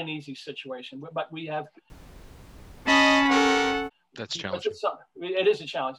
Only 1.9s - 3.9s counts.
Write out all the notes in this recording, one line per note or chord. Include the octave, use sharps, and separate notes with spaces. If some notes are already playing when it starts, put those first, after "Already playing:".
C#4 D#5 A5 B5
G4 A4 A#4 F#5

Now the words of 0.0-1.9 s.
an easy situation, but we have.